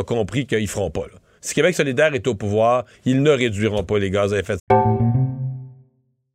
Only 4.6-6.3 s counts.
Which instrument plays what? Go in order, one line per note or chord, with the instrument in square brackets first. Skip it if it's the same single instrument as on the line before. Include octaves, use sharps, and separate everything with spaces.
[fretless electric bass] A2 [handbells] G4 C5 F#5 A5
[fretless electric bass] A2
A#2
C3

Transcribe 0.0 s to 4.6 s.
compris qu'ils feront pas. Là. Si Québec solidaire est au pouvoir, ils ne réduiront pas les gaz à effet de